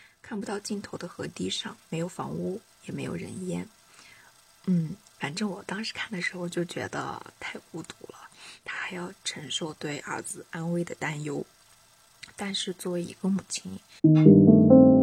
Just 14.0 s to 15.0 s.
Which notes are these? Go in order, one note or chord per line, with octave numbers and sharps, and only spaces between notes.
D#3
G2
A3
C4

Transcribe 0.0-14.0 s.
看不到尽头的河堤上，没有房屋，也没有人烟。嗯，反正我当时看的时候就觉得太孤独了，他还要承受对儿子安危的担忧。但是作为一个母亲，